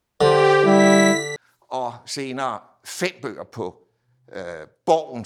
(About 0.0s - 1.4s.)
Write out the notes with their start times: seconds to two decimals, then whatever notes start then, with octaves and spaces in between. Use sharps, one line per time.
0.21 D3 G4 C5
0.64 G3 E4 B6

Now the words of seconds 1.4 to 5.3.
og senere fem bøger på øh, Borgen.